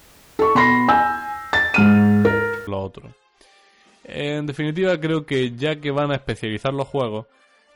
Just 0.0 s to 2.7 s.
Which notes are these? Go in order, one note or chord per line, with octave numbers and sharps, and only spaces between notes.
A4 C#6
B2 B5 C6 A#6 C7
G#5 E6 G6
A6
G#2 F6 D#7
A#4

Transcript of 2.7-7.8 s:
los otros. En definitiva, creo que ya que van a especializar los juegos,